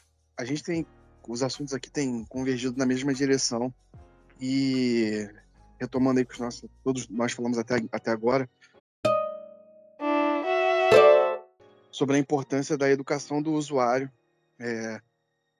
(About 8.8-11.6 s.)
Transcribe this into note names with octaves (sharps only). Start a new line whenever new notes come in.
D#5
D4 E4
F#4 E5
A4 C5 D5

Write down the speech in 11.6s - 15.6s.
sobre a importância da educação do usuário é,